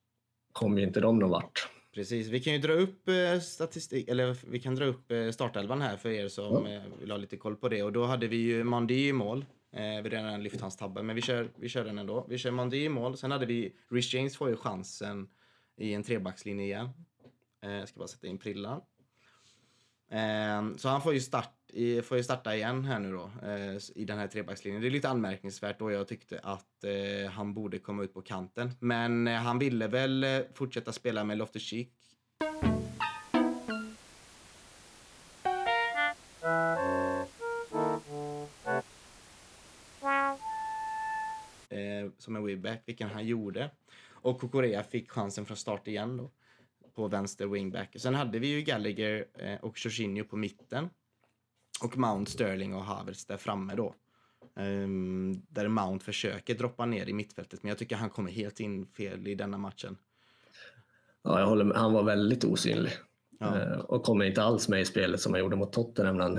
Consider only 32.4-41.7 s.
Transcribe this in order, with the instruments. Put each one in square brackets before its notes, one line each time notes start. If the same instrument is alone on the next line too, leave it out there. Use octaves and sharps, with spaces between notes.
[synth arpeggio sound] D#4
E2 G2 B2 A3
A5 A#5 D#6 G6 A6
B3 C4 D#4 E4
A3 F6
[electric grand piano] F#4 F#5 G5
[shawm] A#4 [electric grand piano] F5
[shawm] D4
[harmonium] E3 B4 E5
F#2 C5 C#5 A5
A#4
D#3 A#3 D#4 E4 A4
D3
C3 A3 B4 C#5 F#5 A5
[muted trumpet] C#4
A5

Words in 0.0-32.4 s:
kom ju inte de någon vart. Precis, vi kan ju dra upp eh, statistik, eller vi kan dra upp eh, startelvan här för er som ja. Eh, vill ha lite koll på det. Och då hade vi ju Mandi i mål. Vi har redan lyft hans tabbe, men vi kör, vi kör den ändå. Vi kör Mondi i mål. Sen hade vi... Rich James får ju chansen i en trebackslinje igen. Jag ska bara sätta in prillan. Ehm, så han får ju, start, får ju starta igen här nu då eh, i den här trebackslinjen. Det är lite anmärkningsvärt då jag tyckte att eh, han borde komma ut på kanten. Men eh, han ville väl fortsätta spela med Loftus-Cheek